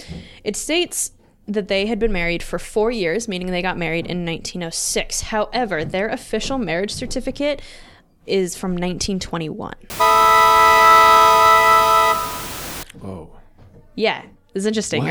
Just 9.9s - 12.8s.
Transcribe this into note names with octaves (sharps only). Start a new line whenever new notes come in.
A4 E5 B5 D#6